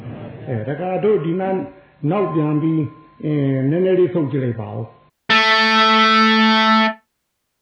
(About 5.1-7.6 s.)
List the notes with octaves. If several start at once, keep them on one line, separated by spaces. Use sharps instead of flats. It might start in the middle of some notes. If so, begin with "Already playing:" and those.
A3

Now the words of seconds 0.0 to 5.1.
အဲတကားတို့ဒီနာနောက်ပြန်ပြီးအင်းနည်းနည်းလေးဆုံးကြည့်လိုက်ပါဦး